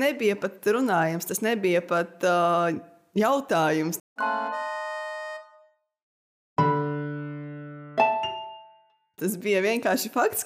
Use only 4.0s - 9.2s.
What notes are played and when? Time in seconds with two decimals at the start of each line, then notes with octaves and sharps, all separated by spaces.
4.19 A3 A#3 C#4 A5 C6 F#6
4.52 D#5
6.58 D3 B5
7.98 E5 A5
8.23 F7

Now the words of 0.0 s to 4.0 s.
nebija pat runājams, tas nebija pat uh, jautājums.